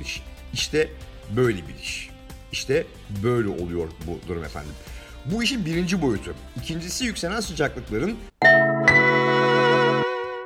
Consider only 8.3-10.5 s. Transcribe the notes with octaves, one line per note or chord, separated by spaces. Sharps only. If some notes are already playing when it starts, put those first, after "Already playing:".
C#3 A3 E4 E5 F#5
F#4 B4 B6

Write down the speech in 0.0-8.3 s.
iş? İşte böyle bir iş. İşte böyle oluyor bu durum efendim. Bu işin birinci boyutu. İkincisi yükselen sıcaklıkların